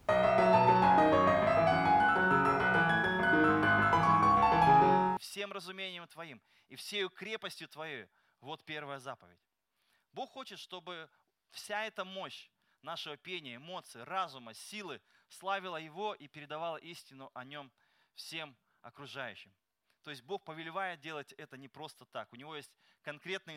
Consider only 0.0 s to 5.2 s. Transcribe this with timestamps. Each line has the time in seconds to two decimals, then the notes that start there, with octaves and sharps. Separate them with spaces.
0.09 B1 D#5
0.23 B1 E5
0.38 F#3 E5
0.53 B2 A5
0.67 F#3 A5
0.82 F#1 G#5
0.98 D#3 D#5
1.12 F#2 C#5
1.26 G#1 D#5
1.42 G#1
1.47 E5
1.57 E3
1.67 F#2 F#5
1.85 C#2 G#5
2.00 C#2 F#6
2.09 E6
2.16 F#3 F#6
2.31 C#3 E6
2.45 B1 E6
2.60 B1 F#6
2.74 E3 F#6
2.89 A2 G#6
3.04 F#3 G#6
3.19 G#1 F#6
3.33 D#3
3.44 G#2 E6
3.63 G#1 F#6
3.78 G#1 E6
3.93 E3 B5
4.03 G#2 C#6
4.22 C#2 C#6
4.37 C#2
4.42 A5
4.52 E3
4.62 G#5
4.67 C#3
4.82 F#3